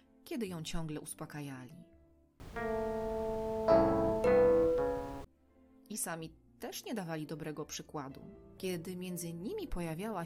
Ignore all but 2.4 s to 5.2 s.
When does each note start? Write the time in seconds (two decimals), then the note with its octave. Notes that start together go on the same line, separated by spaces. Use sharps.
2.56 A3 A#3
3.68 C2 A2 C#3 E4
4.24 C2 G2 B3 B4
4.78 C#3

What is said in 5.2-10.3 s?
I sami też nie dawali dobrego przykładu. Kiedy między nimi pojawiała